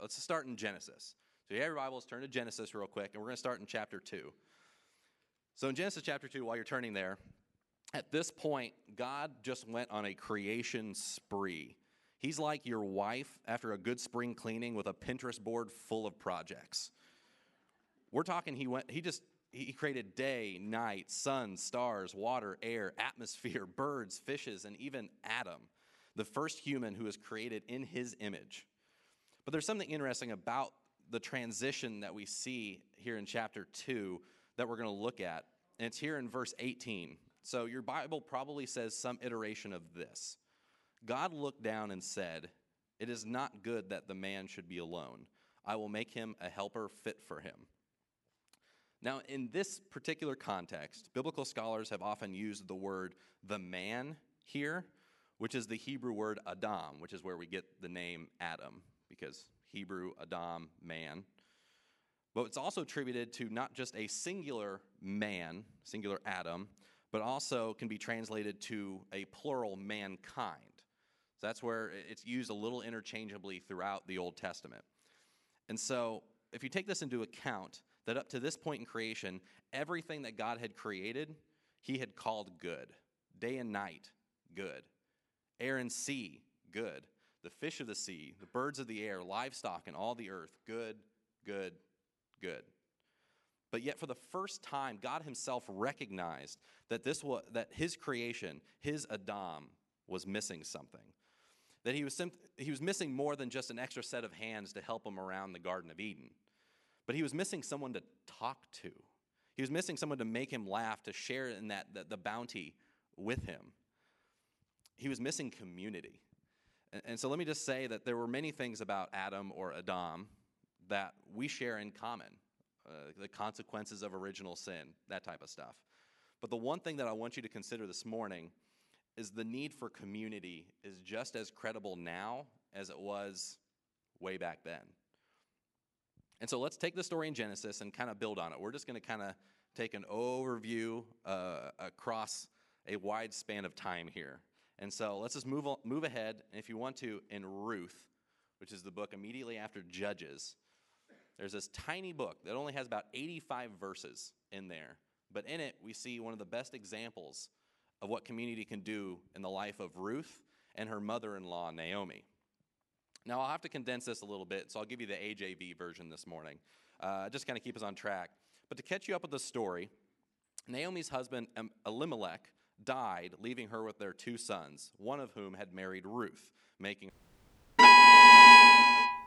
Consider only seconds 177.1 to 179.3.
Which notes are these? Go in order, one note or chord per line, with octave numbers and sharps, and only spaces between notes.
G#5 B5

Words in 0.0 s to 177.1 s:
Let's just start in Genesis. So you have your Bibles, turn to Genesis real quick, and we're going to start in chapter two. So in Genesis chapter two, while you're turning there, at this point, God just went on a creation spree. He's like your wife after a good spring cleaning with a Pinterest board full of projects. We're talking he went he just he created day, night, sun, stars, water, air, atmosphere, birds, fishes, and even Adam, the first human who was created in his image. But there's something interesting about the transition that we see here in chapter 2 that we're going to look at. And it's here in verse 18. So your Bible probably says some iteration of this God looked down and said, It is not good that the man should be alone. I will make him a helper fit for him. Now, in this particular context, biblical scholars have often used the word the man here, which is the Hebrew word Adam, which is where we get the name Adam, because Hebrew, Adam, man. But it's also attributed to not just a singular man, singular Adam, but also can be translated to a plural mankind. So that's where it's used a little interchangeably throughout the Old Testament. And so, if you take this into account, that up to this point in creation, everything that God had created, He had called good. Day and night, good. Air and sea, good. The fish of the sea, the birds of the air, livestock, and all the earth, good, good, good. But yet, for the first time, God Himself recognized that this was, that His creation, His Adam, was missing something. That he was, sim- he was missing more than just an extra set of hands to help him around the Garden of Eden. But he was missing someone to talk to. He was missing someone to make him laugh, to share in that the, the bounty with him. He was missing community. And, and so let me just say that there were many things about Adam or Adam that we share in common. Uh, the consequences of original sin, that type of stuff. But the one thing that I want you to consider this morning is the need for community is just as credible now as it was way back then. And so let's take the story in Genesis and kind of build on it. We're just going to kind of take an overview uh, across a wide span of time here. And so let's just move, move ahead. And if you want to, in Ruth, which is the book immediately after Judges, there's this tiny book that only has about 85 verses in there. But in it, we see one of the best examples of what community can do in the life of Ruth and her mother in law, Naomi. Now, I'll have to condense this a little bit, so I'll give you the AJV version this morning, uh, just kind of keep us on track. But to catch you up with the story, Naomi's husband, Elimelech, died, leaving her with their two sons, one of whom had married Ruth, making